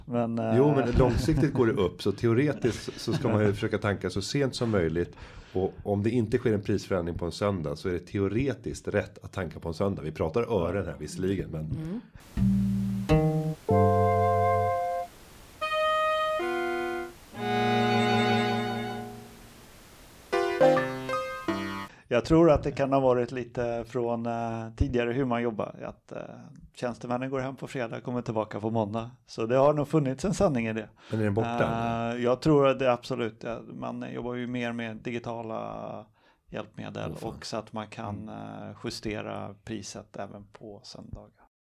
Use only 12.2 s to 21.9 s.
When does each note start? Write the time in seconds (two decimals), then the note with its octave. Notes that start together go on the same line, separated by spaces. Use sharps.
12.37 A#1 G3
13.09 D#3 E3 D4
13.69 G2 A4 C5 F5
15.61 D#5
16.40 B3 F4
17.37 A#2 G#3 F#5
20.33 F4 G4 B4
20.61 D#3 C4 F4 C5 D5 G5
20.77 C3 D6 A6
21.09 C5 D#6
21.48 G2 E4